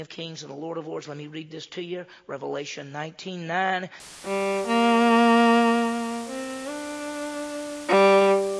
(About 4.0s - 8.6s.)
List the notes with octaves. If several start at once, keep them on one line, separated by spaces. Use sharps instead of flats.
G3
A#3
C4
D4
G3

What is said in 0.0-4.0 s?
of Kings and the Lord of Lords. Let me read this to you. Revelation 19:9.